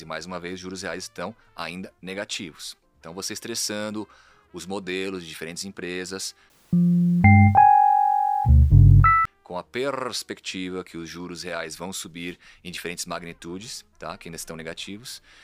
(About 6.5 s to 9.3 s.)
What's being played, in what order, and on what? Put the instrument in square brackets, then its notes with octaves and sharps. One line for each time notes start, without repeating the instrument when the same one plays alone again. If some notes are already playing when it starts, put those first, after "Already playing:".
[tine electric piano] F3
G2 G#3 G5 C7
G5 G#5
D2 B2
G1 G2 C#3
E6 B6